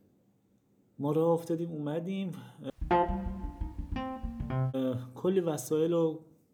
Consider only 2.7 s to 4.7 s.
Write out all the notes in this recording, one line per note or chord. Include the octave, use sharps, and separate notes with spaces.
D#3
F3
G3
G3
D4
D#4
D4
D4
C4
A#3
D3
C3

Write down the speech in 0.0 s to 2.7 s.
ما راه افتادیم اومدیم.